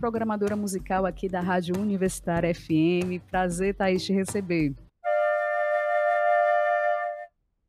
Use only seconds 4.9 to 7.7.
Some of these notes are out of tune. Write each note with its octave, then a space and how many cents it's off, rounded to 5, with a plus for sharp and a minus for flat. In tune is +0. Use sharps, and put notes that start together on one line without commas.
D5 +25 F5 +0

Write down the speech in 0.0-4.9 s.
programadora musical aqui da Rádio Universitária FM. Prazer, Thaís, te receber.